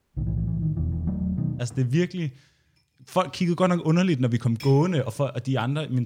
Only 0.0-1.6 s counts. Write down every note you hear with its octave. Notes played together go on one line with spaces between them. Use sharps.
B1 A2 D#3
E3
E3
E3
D#3
E1 E2 B2 E3
E3
F#3 A3
B2 D#3